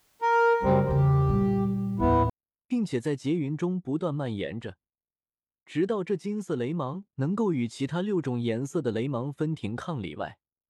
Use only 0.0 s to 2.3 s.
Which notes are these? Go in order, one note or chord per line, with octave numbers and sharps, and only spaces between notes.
A#4
F#2 C#3 G3 A3 C4
E2 C#3 G4
A#2 G3
A1 D#2 B3 E4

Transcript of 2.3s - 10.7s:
并且在劫云中不断蔓延着，直到这金色雷芒能够与其他六种颜色的雷芒分庭抗礼外，